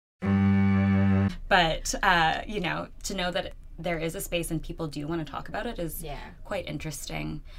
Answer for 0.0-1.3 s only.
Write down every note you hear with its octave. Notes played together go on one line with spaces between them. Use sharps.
G2